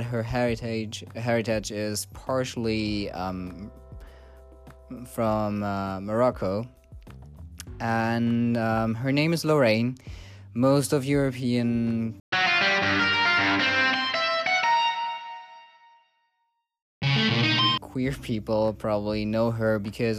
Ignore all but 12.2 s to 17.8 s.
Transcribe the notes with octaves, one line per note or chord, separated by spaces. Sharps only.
F#3
F4
G3
G2
A#4
F4
G2
C4
C6
E5
F#5
A#5
C#3
A3
A#2
D#4
C6